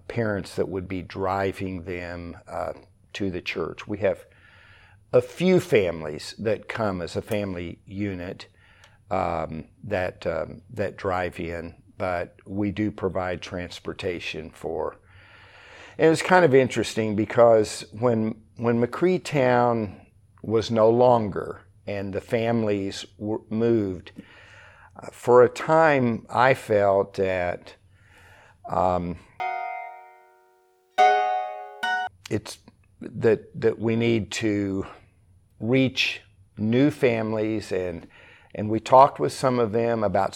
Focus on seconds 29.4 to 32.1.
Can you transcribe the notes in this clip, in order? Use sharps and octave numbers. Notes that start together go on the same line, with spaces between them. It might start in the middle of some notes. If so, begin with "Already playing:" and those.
Already playing: F#4 A#4 D#5 F5
G#4 C#5 D#5 F#5
F#5 A#5